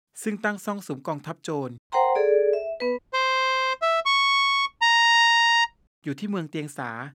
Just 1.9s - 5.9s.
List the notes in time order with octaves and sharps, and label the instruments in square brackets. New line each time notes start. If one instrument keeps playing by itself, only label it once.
[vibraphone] A#4 C5 F#5 G5 A#5 C6
G#4 A4 D5
E5
B3 B4
[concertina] C5
E5
C#6
A#5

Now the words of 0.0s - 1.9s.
ซึ่งตั้งซ่องสุมกองทัพโจร